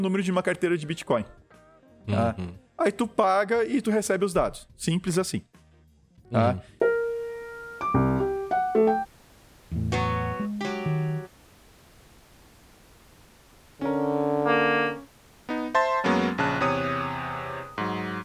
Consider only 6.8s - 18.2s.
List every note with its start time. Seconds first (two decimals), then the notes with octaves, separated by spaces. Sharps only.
6.81 A#4
7.81 D6
7.94 C2
8.20 G4
8.51 F#5
8.75 A3
8.87 G5
9.71 E2 A2
9.92 F#3 B3 F#4
10.39 G#3
10.61 F#3 G4
10.86 D#3
13.81 D3 C#4 A#4
14.47 A#3
15.49 B3 D#4
15.75 C5 E5 A5 C6 A6
16.04 F#2 F#3 G#3 A#3 B3 C#4
16.38 A#1 C#3 A5 F#6
16.60 E2 C3 C#5 D#6 D#7
17.78 G#2 F#3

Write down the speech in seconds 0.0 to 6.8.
número de uma carteira de Bitcoin. Tá? Uhum. Aí tu paga e tu recebe os dados. Simples assim. Tá? Uhum.